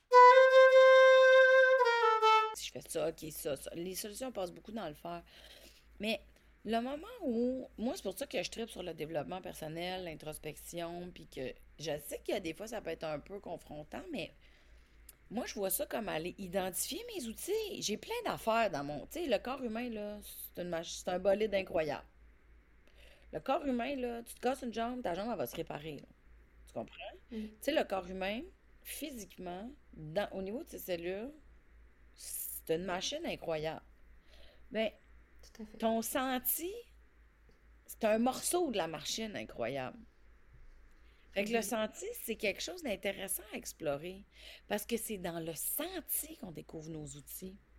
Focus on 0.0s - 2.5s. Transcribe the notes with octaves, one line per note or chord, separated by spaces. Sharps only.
B4
C5
C5
C5
B4
A#4
A4
A4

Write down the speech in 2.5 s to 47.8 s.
Si je fais ça, ok, ça, ça. Les solutions passent beaucoup dans le faire. Mais le moment où. Moi, c'est pour ça que je tripe sur le développement personnel, l'introspection, puis que je sais qu'il y a des fois, ça peut être un peu confrontant, mais moi, je vois ça comme aller identifier mes outils. J'ai plein d'affaires dans mon. Tu sais, le corps humain, là, c'est, une c'est un bolide incroyable. Le corps humain, là, tu te casses une jambe, ta jambe, elle va se réparer. Tu comprends? Tu sais, le corps humain, physiquement, dans, au niveau de ses cellules, c'est une machine incroyable. Mais ton senti, c'est un morceau de la machine incroyable. Fait que le senti, c'est quelque chose d'intéressant à explorer parce que c'est dans le senti qu'on découvre nos outils.